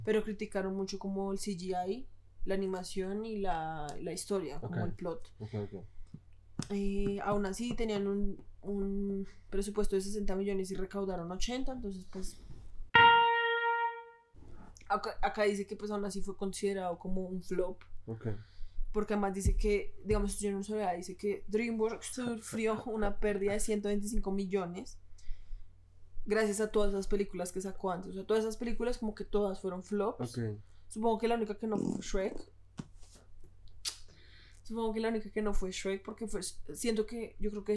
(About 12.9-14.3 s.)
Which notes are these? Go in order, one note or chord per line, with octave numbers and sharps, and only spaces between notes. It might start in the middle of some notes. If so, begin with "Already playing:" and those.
A#4